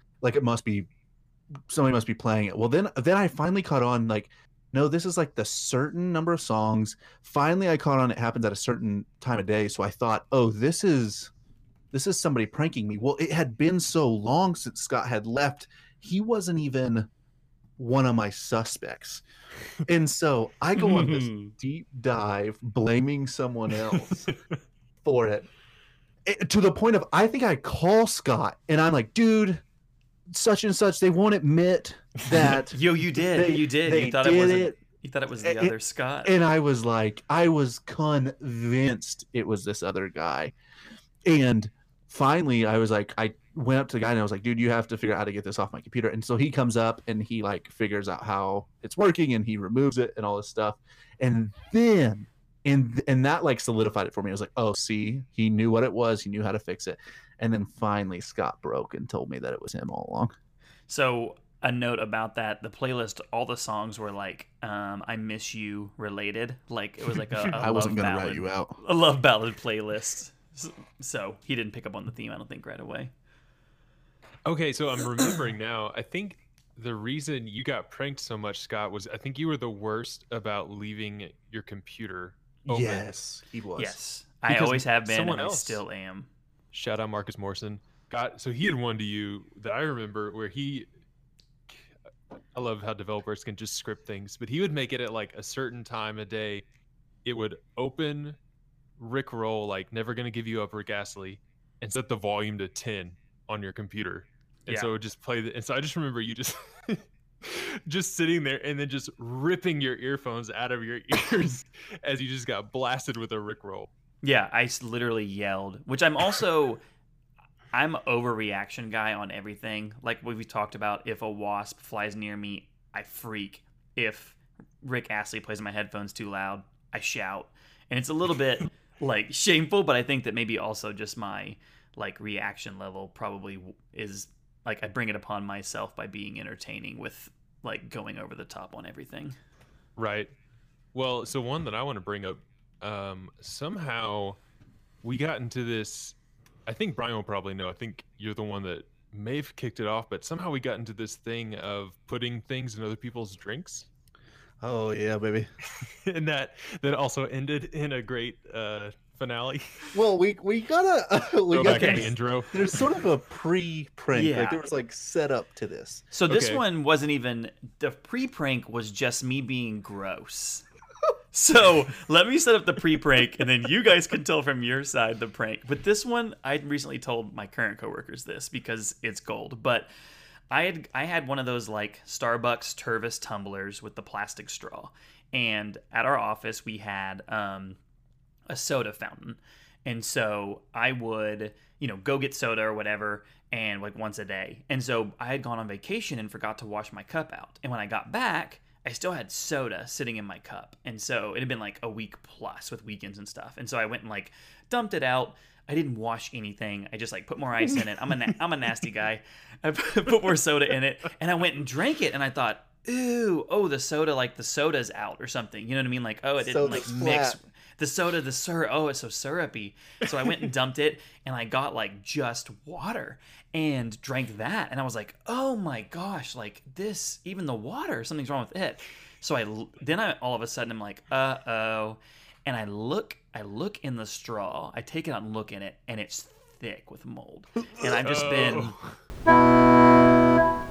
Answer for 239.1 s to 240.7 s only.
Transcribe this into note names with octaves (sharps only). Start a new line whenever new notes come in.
B2 E4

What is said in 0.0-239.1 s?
like it must be somebody must be playing it. Well then then I finally caught on like no, this is like the certain number of songs. Finally I caught on it happens at a certain time of day, so I thought, "Oh, this is this is somebody pranking me." Well, it had been so long since Scott had left. He wasn't even one of my suspects. And so I go on this deep dive blaming someone else for it. It- to the point of I think I call Scott and I'm like, dude, such and such, they won't admit that. Yo, you did. They- you did. You thought did it wasn't. it. You thought it was the It- other Scott. and I was like, I was convinced it was this other guy. And finally, I was like, I went up to the guy and I was like, dude, you have to figure out how to get this off my computer. And so he comes up and he like figures out how it's working and he removes it and all this stuff. And then, and and that like solidified it for me. I was like, oh, see, he knew what it was. He knew how to fix it. And then finally, Scott broke and told me that it was him all along. So a note about that: the playlist, all the songs were like um, "I Miss You" related. Like it was like a, a I wasn't gonna ballad, write you out. a love ballad playlist. S- So he didn't pick up on the theme. I don't think right away. Okay, so I'm remembering now. I think the reason you got pranked so much, Scott, was I think you were the worst about leaving your computer open. Yes, he was. Yes, I Because always have been, someone and I else- still am. Shout out Marcus Morrison. Got so he had one to you that I remember where he. I love how developers can just script things, but he would make it at like a certain time of day. It would open Rick Roll like "Never Gonna Give You Up" Rick Astley, and set the volume to ten on your computer, and Yeah. so it would just play. The, and so I just remember you just. just sitting there and then just ripping your earphones out of your ears as you just got blasted with a Rick roll. Yeah, I literally yelled, which I'm also I'm overreaction guy on everything. Like we talked about, if a wasp flies near me, I freak. If Rick Astley plays in my headphones too loud, I shout. And it's a little bit like shameful, but I think that maybe also just my like reaction level probably is like I bring it upon myself by being entertaining with like going over the top on everything. Right. Well, so one that I want to bring up, um, somehow we got into this. I think Brian will probably know. I think you're the one that may have kicked it off, but somehow we got into this thing of putting things in other people's drinks, Oh yeah, baby. and that that also ended in a great uh, finale. Well, we we gotta we Go got back in the intro. there's sort of a pre prank. Yeah. Like there was like set up to this. So this Okay. one wasn't even the pre prank was just me being gross. So let me set up the pre prank, and then you guys can tell from your side the prank. But this one, I recently told my current coworkers this because it's gold. But I had I had one of those like Starbucks Tervis tumblers with the plastic straw, and at our office we had um, a soda fountain. And so I would, you know, go get soda or whatever, and like once a day. And so I had gone on vacation and forgot to wash my cup out. And when I got back, I still had soda sitting in my cup. And so it had been like a week plus with weekends and stuff. And so I went and like dumped it out. I didn't wash anything. I just like put more ice in it. I'm a na- I'm a nasty guy. I put more soda in it, and I went and drank it. And I thought, ooh, oh, the soda like the soda's out or something. You know what I mean? Like, oh, it didn't like Soda's mix flat. The soda, the syrup. Oh, it's so syrupy. So I went and dumped it, and I got like just water and drank that, and I was like, oh my gosh, like this, even the water, something's wrong with it. So I then I all of a sudden I'm like, uh oh, and I look, I look in the straw, I take it out and look in it, and it's thick with mold, and I've just been.